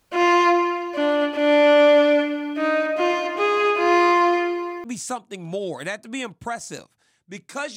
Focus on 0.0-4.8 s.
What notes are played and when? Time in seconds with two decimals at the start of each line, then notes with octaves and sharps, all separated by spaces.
0.14 F4
0.95 D4
1.36 D4
2.58 D#4
2.98 F4
3.38 G#4
3.79 F4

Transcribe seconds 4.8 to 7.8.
be something more. It had to be impressive because